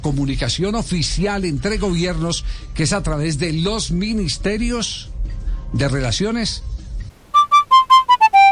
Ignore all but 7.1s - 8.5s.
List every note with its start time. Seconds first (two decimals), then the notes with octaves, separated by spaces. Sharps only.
7.34 D6
7.52 D6
7.71 C6
7.90 C6
8.09 B5
8.21 A5
8.34 G5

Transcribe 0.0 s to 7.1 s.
comunicación oficial entre gobiernos, que es a través de los ministerios de relaciones,